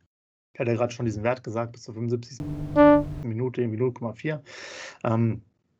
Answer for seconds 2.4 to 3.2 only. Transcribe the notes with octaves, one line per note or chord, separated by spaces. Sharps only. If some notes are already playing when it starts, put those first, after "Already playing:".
Already playing: G1 G2 D#3
D4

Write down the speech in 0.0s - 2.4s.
Ich hatte gerade schon diesen Wert gesagt, bis zur 75.